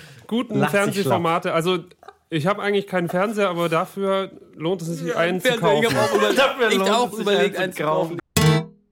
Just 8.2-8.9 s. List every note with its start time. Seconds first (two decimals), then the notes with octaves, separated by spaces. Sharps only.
8.37 A3
8.41 D#3
8.46 E4